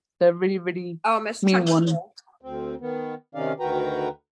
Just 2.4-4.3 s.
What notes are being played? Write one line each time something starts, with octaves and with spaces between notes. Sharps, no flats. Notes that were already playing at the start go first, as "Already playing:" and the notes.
D2 C4
D#3 B3
C3 D#3 C#4 D#4 D5 F5
D2 D#3 F#4 B4 G5 A#5